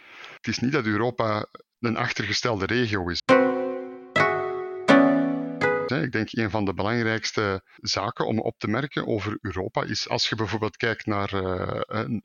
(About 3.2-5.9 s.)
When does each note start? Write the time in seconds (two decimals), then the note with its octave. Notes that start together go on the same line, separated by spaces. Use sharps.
3.29 C4 F#4 B4
4.16 F#4 G#4 E5
4.88 E3 B3 C#4 E4 D5
5.61 G#4 B4